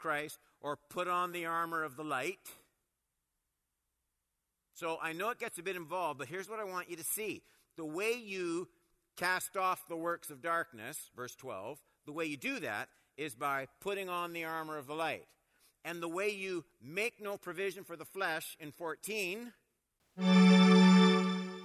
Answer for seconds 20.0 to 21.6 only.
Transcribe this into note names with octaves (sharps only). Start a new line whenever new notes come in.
F#3 A4 D6 A6